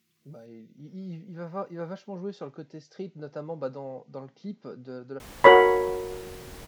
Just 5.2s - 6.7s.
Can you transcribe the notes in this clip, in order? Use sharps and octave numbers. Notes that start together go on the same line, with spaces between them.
F#4 A#4 C#5 B5